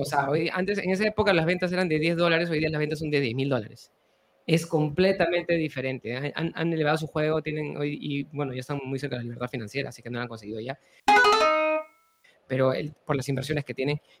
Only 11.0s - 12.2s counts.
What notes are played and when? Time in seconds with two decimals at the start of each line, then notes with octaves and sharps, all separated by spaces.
11.08 G#4
11.16 B4
11.24 G#4
11.32 A4
11.40 D#4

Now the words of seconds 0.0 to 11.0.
O sea, hoy, antes, en esa época las ventas eran de 10 dólares, hoy día las ventas son de 10 mil dólares es completamente diferente. Han, elevado su juego, tienen hoy, y bueno, ya están muy cerca de la libertad financiera, así que no lo han conseguido ya,